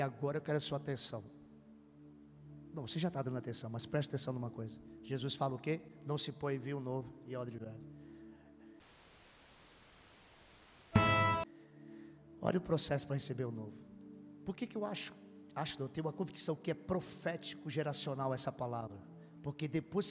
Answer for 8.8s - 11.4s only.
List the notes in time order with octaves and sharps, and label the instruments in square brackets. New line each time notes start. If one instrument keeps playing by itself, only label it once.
[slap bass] G#2 G#3 [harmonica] E4 E5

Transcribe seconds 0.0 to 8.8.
agora eu quero a sua atenção. Não, você já está dando atenção, mas preste atenção numa coisa. Jesus fala o quê? Não se põe vinho novo e odre velho.